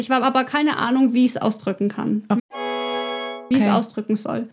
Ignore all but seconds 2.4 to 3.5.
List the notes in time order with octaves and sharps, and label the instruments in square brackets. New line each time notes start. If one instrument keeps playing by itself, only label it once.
[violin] B3 G#4 [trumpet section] C#5 E5 C#6